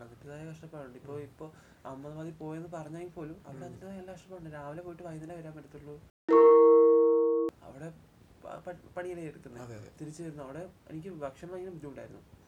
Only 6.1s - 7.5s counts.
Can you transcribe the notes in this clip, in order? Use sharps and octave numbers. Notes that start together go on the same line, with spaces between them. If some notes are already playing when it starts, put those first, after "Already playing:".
E4 A#4 C#6